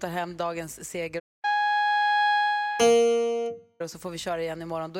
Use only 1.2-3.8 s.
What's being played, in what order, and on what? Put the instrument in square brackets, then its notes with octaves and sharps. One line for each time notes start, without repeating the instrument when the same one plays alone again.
[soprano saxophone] G#5
[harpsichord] A#3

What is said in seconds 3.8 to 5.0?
och så får vi köra igen imorgon. Då